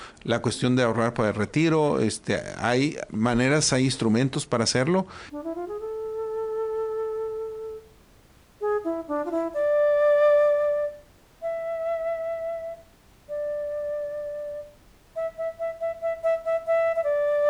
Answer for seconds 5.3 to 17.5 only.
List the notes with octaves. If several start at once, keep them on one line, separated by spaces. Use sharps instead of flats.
D4
E4
F4
G#4
A4
G#4
E4
D4
F4
E4
D5
E5
D5
E5
E5
E5
E5
E5
E5
E5
E5
E5
D5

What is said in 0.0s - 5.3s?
la cuestión de ahorrar para el retiro. Este, hay maneras, hay instrumentos para hacerlo.